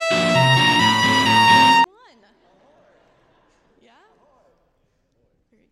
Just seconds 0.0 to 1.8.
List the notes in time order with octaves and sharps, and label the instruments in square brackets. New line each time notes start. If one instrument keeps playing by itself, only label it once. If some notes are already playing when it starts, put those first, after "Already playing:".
Already playing: [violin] E5
[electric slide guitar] F3 A#3 D4 F#4
[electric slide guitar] C3 [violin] A#5
[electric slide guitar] F3 A#3 D4 F#4
[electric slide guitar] A2 [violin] B5
[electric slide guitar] F#3 A3 C4
[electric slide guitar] A2 [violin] A#5
[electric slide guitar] F#3 A3 C4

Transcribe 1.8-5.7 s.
one. Yeah? Very